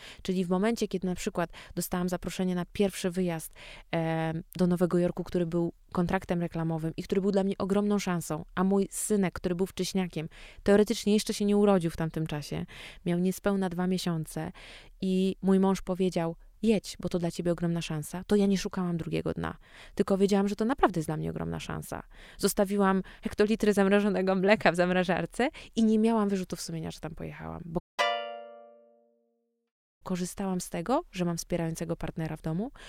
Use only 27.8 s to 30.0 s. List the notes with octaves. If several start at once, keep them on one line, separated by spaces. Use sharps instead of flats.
A#3 B4 D5 F5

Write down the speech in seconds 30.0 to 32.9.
korzystałam z tego, że mam wspierającego partnera w domu,